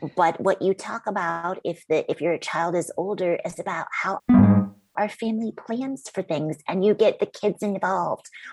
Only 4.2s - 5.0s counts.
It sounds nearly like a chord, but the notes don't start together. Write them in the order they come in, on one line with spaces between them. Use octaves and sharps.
B3 G3 G#2 G#3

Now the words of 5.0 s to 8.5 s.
our family plans for things and you get the kids involved.